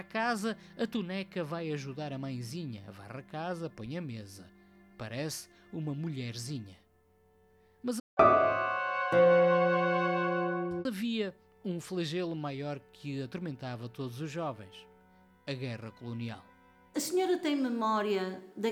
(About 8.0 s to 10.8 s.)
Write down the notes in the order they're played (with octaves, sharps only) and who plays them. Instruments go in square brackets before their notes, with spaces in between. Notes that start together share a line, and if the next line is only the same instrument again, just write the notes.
[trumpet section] C5 C#5 F#5 [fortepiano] E5 D6 D#6
[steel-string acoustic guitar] F3